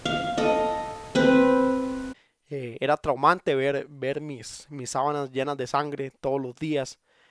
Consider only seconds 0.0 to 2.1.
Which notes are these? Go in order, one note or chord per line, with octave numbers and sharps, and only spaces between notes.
F5
A4 D#5
C4 B4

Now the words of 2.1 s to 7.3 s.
Era traumante ver, ver mis, mis sábanas llenas de sangre todos los días,